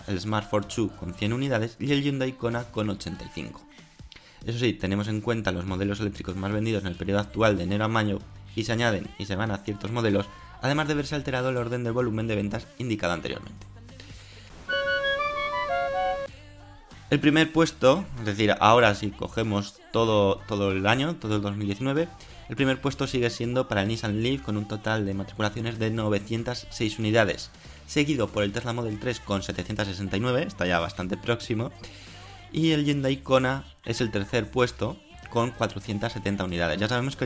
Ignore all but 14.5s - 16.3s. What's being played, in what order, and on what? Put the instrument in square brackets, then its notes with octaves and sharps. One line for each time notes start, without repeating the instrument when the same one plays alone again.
[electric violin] C#5 [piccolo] F#6
[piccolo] F#6
G#6
[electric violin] D5 [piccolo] D6
[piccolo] C#6
B5
[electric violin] C#5 [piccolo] F5
[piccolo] F#5